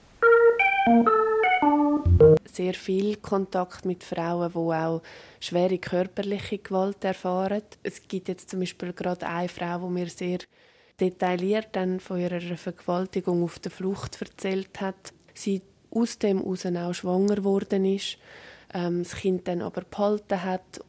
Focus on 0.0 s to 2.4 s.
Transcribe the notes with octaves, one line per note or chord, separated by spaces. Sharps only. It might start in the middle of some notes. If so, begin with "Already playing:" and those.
A#4
G5
A#3
A4
F#5
D4
F2
D#3